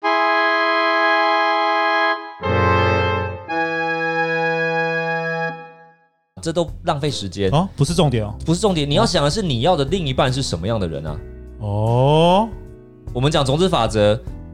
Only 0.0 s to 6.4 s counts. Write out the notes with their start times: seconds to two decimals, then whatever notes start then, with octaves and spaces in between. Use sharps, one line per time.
0.04 E4 G#4 G#5 C6
2.42 F#2 A#2 G#4 A4 C5
3.49 E3 G#5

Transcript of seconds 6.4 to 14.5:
这都浪费时间哦，不是重点哦，不是重点。你要想的是你要的另一半是什么样的人啊？哦，我们讲种子法则。